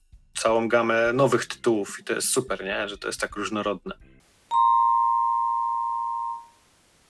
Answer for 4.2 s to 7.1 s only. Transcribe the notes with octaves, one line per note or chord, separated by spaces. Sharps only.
A#5 C6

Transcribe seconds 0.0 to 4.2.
całą gamę nowych tytułów i to jest super, nie? Że to jest tak różnorodne.